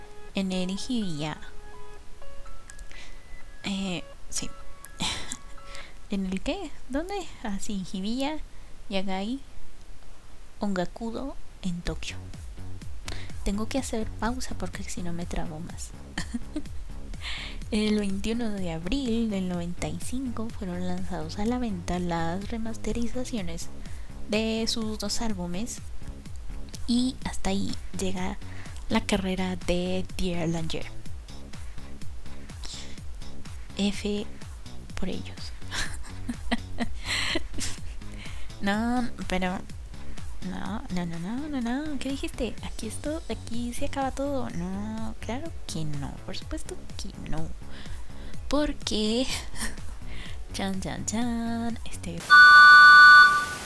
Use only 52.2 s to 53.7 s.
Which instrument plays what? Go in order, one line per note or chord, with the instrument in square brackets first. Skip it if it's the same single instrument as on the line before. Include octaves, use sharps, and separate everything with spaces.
[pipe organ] D6 F#6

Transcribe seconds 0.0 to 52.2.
en el Eh, sí. ¿En el qué? ¿Dónde? Ah, sí, Hibiya, Yagai, Ongakudo, en Tokio. Tengo que hacer pausa porque si no me trabo más. El 21 de abril del 95 fueron lanzados a la venta las remasterizaciones de sus dos álbumes y hasta ahí llega la carrera de Dear Langer. F por ellos. no, pero no, no, no, no, no, no. ¿Qué dijiste? Aquí esto, aquí se acaba todo. No, claro que no. Por supuesto que no. Porque chan chan chan, este